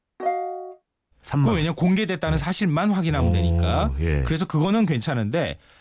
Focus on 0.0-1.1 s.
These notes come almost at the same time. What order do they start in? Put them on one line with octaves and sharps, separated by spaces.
F#4 D#5 F5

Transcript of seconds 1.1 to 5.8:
3만 그 왜냐 공개됐다는 사실만 확인하면 오, 되니까. 예. 그래서 그거는 괜찮은데